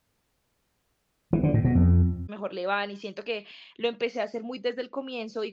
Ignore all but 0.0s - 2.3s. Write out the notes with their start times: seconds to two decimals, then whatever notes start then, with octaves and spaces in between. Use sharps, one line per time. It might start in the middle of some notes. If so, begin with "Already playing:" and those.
1.33 E3
1.43 D3
1.54 A2
1.64 B2
1.75 F2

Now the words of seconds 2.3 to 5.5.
mejor le van y siento que lo empecé a hacer muy desde el comienzo y